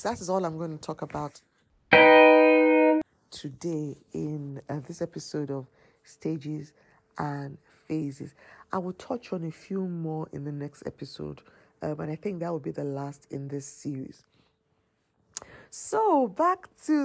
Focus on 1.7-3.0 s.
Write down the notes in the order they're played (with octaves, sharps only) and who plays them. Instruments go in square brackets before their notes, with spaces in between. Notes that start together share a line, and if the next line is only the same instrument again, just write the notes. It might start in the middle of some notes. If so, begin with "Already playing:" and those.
[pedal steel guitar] D#4 B4 G5